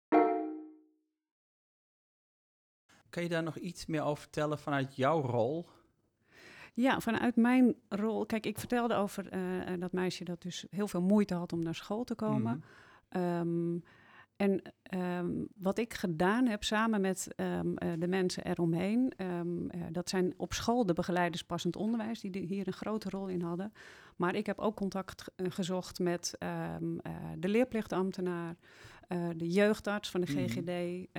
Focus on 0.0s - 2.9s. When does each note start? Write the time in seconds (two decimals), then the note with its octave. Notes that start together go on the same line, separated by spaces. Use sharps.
0.12 D#4 F#4 A4 A#4 F5 G5